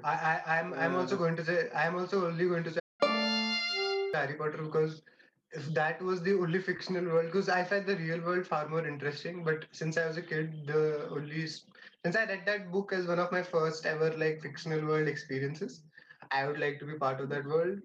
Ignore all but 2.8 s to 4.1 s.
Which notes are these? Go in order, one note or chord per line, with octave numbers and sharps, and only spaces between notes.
A3 D5 F5
G4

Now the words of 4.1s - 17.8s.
Harry Potter because if that was the only fictional world, because I find the real world far more interesting. But since I was a kid, the only, since I read that book as one of my first ever like fictional world experiences, I would like to be part of that world.